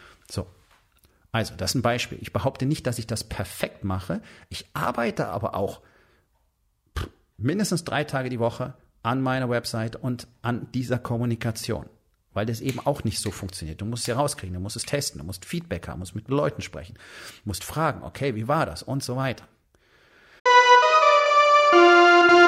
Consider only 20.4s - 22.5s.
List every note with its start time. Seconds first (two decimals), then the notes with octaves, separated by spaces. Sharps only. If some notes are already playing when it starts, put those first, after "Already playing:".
20.46 B4
20.82 D#5
21.02 D5
21.26 D5
21.73 F4
22.29 F4